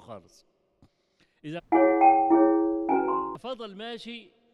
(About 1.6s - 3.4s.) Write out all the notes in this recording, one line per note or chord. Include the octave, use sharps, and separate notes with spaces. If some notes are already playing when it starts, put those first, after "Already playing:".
E4 G#4 C#5 F#5 G#5
G5 A5
E4 G#4 C#5
C#4 F#4 B4 G#5 A#5
A#5 C6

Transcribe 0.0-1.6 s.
خالص. إذا